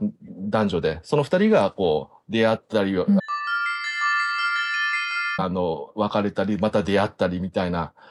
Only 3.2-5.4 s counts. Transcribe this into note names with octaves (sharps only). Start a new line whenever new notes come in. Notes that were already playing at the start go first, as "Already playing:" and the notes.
Already playing: A6
D6
F6
C7
A6
D6
C7
F6
A6
D#7
C7
F6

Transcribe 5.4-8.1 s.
あの、別れたり、また出会ったりみたいな